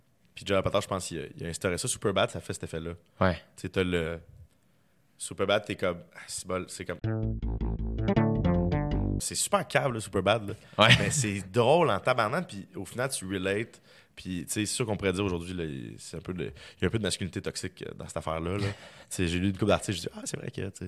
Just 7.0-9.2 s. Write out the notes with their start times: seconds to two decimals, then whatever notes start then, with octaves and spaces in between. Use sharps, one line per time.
7.04 A2
7.23 A1
7.42 A1
7.61 A1
7.79 A1
7.98 A2
8.08 G3
8.16 A2 D3 A3
8.35 G1
8.44 F2 F3
8.54 G1
8.72 G1 D3
8.91 G1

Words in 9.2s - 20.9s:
C'est super câble, là, Superbad. Là. Ouais. Mais c'est drôle en tabarnak, puis au final, tu relates. Puis, tu sais, c'est sûr qu'on pourrait dire aujourd'hui, c'est un peu de, il y a un peu de masculinité toxique euh, dans cette affaire-là. là. Tu sais, j'ai lu une couple d'articles, je dis, ah, c'est vrai que, tu sais,